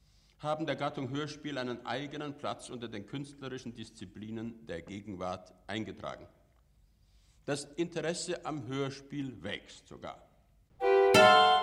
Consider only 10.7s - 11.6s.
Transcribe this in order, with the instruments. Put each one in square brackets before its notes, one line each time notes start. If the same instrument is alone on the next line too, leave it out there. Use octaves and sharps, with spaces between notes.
[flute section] F4 B4 G5 [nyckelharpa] G4
[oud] A4 [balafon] D#5 [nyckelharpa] F5 C6 [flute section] F#5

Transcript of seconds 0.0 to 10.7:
haben der Gattung Hörspiel einen eigenen Platz unter den künstlerischen Disziplinen der Gegenwart eingetragen. Das Interesse am Hörspiel wächst sogar.